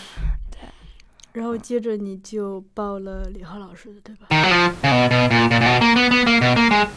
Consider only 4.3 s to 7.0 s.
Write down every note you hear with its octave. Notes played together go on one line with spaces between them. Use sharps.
D#3
F#3
F3
C#3
B2
B2
A#2
A#2
A#2
B2
A#3
B3
B3
A#3
B2
A#3
G#3